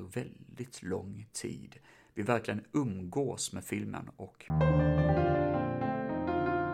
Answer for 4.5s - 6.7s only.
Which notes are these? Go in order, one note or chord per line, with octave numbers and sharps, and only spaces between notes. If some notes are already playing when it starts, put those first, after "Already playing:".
Already playing: D#2
C5
D3
D5
F2 D5
G4
F4
D3
D4
A#2 C4
A3 C4
F2 D#4
F4
D3
F4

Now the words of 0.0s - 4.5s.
väldigt lång tid. Vi verkligen umgås med filmen och